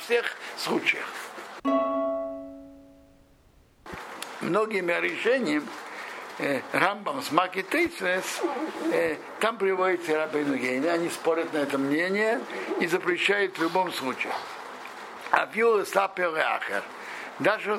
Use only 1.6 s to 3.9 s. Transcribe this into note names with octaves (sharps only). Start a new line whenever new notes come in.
C#4 E5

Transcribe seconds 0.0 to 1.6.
всех случаях.